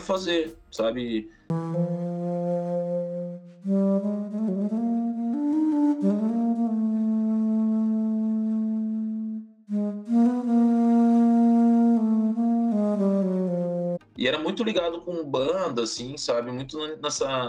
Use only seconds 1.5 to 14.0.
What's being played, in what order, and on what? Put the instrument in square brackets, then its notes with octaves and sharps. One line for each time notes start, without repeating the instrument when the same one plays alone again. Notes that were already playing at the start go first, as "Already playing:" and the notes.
Already playing: [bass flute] E3
F3
G3
G#3
G#3
A3
F#3
G3
G#3
A3
A#3
A#3
D4
D#4
D4
G3
G#3
A3
A#3
A#3
A3
G#3
A#3
B3
A#3
A3
A#3
G#3
G3
F#3
F3